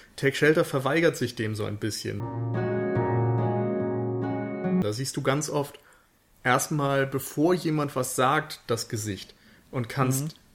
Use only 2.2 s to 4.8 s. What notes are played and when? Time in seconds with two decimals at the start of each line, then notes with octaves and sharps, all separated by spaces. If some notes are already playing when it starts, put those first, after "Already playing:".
Already playing: A#2 C#4 F#4
2.54 G#3 C#4 F#4
2.95 A#2
3.38 G#3 C#4 F#4
3.80 A#2
4.22 G#3 C#4 F#4
4.64 F#3